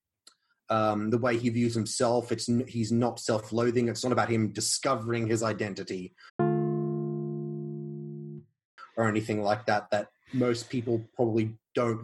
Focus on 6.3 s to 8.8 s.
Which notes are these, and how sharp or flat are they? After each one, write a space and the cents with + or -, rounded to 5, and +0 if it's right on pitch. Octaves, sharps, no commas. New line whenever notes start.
D3 +45 A3 -30 F4 +5